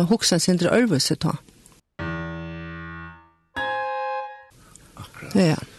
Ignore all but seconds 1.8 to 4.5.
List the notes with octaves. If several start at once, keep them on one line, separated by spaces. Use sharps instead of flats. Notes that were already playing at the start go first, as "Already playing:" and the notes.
E2
C5 G#5 A#5 G#6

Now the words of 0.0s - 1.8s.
huxar sin inte över ta.